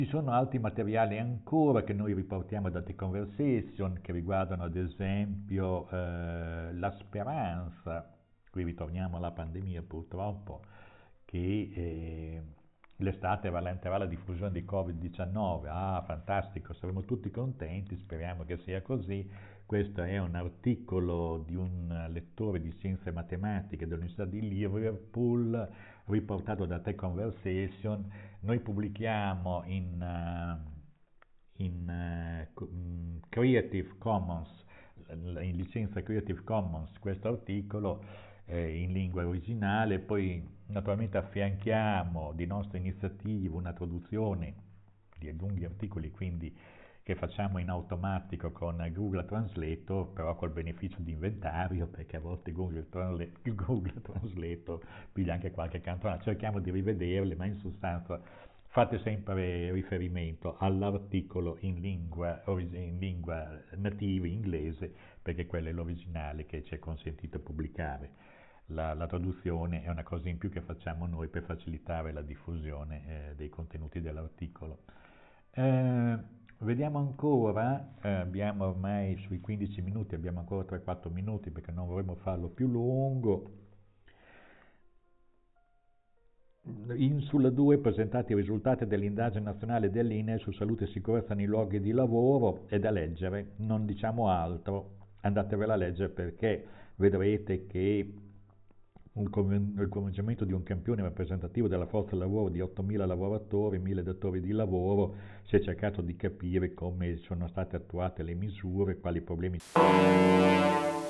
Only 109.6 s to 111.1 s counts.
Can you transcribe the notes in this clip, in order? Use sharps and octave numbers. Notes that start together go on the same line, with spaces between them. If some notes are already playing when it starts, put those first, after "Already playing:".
F#2 D3 E3